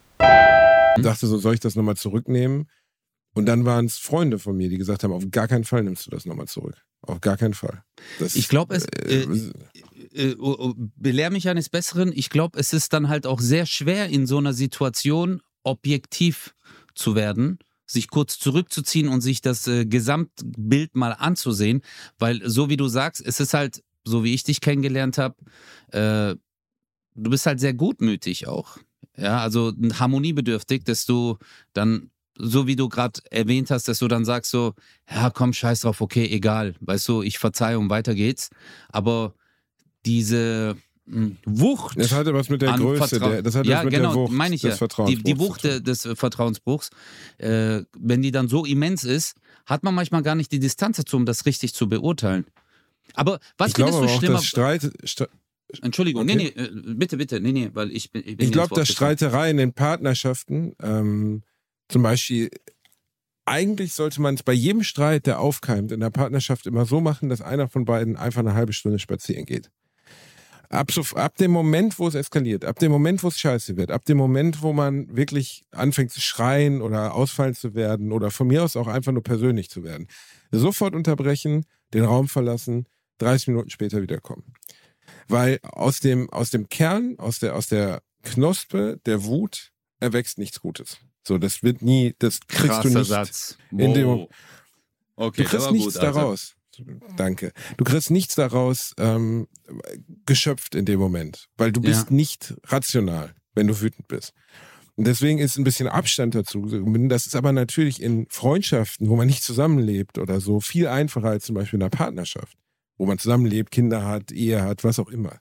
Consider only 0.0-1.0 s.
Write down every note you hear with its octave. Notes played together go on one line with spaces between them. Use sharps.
E5 G5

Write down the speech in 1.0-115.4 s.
und dachte so, soll ich das nochmal zurücknehmen? Und dann waren es Freunde von mir, die gesagt haben, auf gar keinen Fall nimmst du das nochmal zurück. Auf gar keinen Fall. Das, Ich glaube, es, äh, äh, äh, oh, oh, belehr mich eines Besseren. Ich glaube, es ist dann halt auch sehr schwer, in so einer Situation objektiv zu werden, sich kurz zurückzuziehen und sich das äh, Gesamtbild mal anzusehen, weil so wie du sagst, es ist halt, so wie ich dich kennengelernt habe, äh, du bist halt sehr gutmütig auch. Ja, also harmoniebedürftig, dass du dann, so wie du gerade erwähnt hast, dass du dann sagst so, ja komm, scheiß drauf, okay, egal, weißt du, ich verzeihe und weiter geht's. Aber diese Wucht. das hatte was mit der Größe, der, das hat ja, was mit genau, der Wucht meine ich des ja. Vertrauensbruchs Die, die Wucht des Vertrauensbruchs, äh, wenn die dann so immens ist, hat man manchmal gar nicht die Distanz dazu, um das richtig zu beurteilen. Aber was ich glaube findest aber du auch, schlimmer? dass Streit, Stre Entschuldigung, Okay. nee, nee, äh, bitte, bitte, nee, nee, weil ich bin. Ich, bin ich glaube, dass. Streitereien in Partnerschaften, ähm, zum Beispiel, eigentlich sollte man es bei jedem Streit, der aufkeimt, in der Partnerschaft immer so machen, dass einer von beiden einfach eine halbe Stunde spazieren geht. Ab, so, ab dem Moment, wo es eskaliert, ab dem Moment, wo es scheiße wird, ab dem Moment, wo man wirklich anfängt zu schreien oder ausfallen zu werden oder von mir aus auch einfach nur persönlich zu werden, sofort unterbrechen, den Raum verlassen, 30 Minuten später wiederkommen. Weil aus dem, aus dem Kern, aus der, aus der Knospe der Wut erwächst nichts Gutes. So, das wird nie, das kriegst Krasser du nicht. Satz. in dem-. Okay, Du kriegst nichts gut, daraus. Danke. Du kriegst nichts daraus ähm, geschöpft in dem Moment, weil du bist nicht rational, wenn du wütend bist. Und deswegen ist ein bisschen Abstand dazu. Das ist aber natürlich in Freundschaften, wo man nicht zusammenlebt oder so, viel einfacher als zum Beispiel in einer Partnerschaft, wo man zusammenlebt, Kinder hat, Ehe hat, was auch immer.